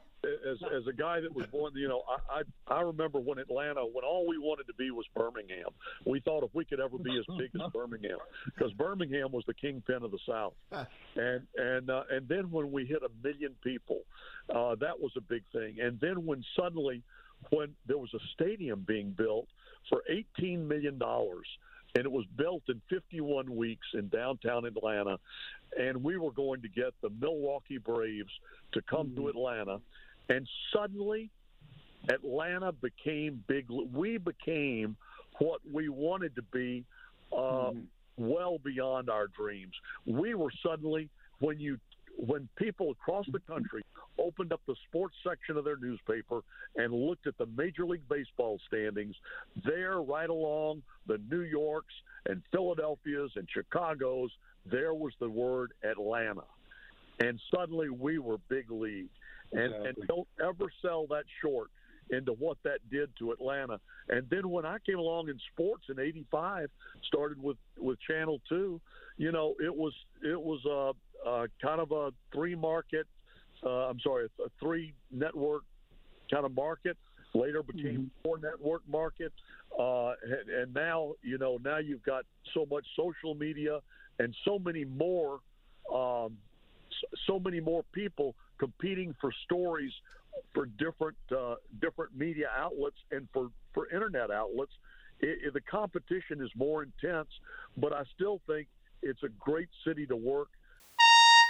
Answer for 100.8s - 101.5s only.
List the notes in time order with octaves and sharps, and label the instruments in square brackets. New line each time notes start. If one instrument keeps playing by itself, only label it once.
[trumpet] A#5